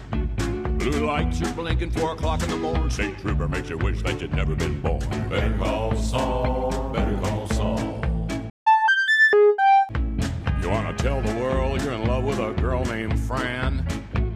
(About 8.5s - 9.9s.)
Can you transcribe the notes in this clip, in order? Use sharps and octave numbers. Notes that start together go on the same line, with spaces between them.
A5
G6
A6
G#4
G5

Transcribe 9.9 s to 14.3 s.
You wanna tell the world you're in love with a girl named Fran?